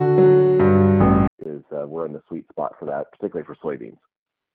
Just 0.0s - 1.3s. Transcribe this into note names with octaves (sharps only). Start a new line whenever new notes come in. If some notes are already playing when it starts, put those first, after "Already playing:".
Already playing: D3 F#4
F#3
G2
A1